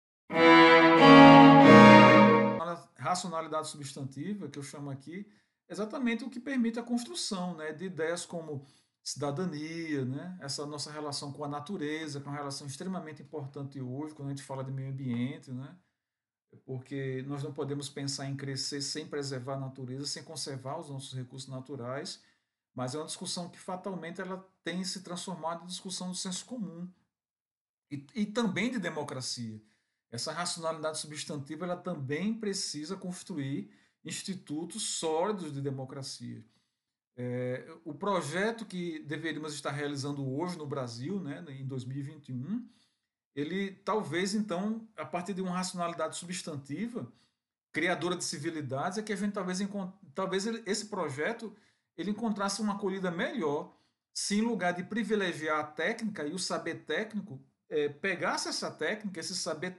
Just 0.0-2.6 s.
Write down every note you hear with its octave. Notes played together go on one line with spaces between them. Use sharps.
E3 B3 E4
D#3 A#3 C#4
B2 G#3 D#4 A#4 C#5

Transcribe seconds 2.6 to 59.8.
racionalidade substantiva, que eu chamo aqui, é exatamente o que permite a construção né, de ideias como cidadania, né? essa nossa relação com a natureza, que é uma relação extremamente importante hoje, quando a gente fala de meio ambiente, né? porque nós não podemos pensar em crescer sem preservar a natureza, sem conservar os nossos recursos naturais, mas é uma discussão que fatalmente ela tem se transformado em discussão do senso comum e, e também de democracia. Essa racionalidade substantiva ela também precisa construir institutos sólidos de democracia. É, o projeto que deveríamos estar realizando hoje no Brasil, né, em 2021, ele talvez então, a partir de uma racionalidade substantiva, criadora de civilidades, é que a gente talvez talvez esse projeto ele encontrasse uma acolhida melhor se em lugar de privilegiar a técnica e o saber técnico, é, pegasse essa técnica, esse saber